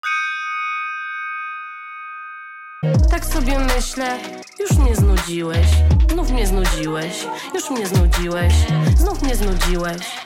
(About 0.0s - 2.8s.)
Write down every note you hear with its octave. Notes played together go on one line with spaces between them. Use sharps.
D#6 F#6 G6 C#7 D#7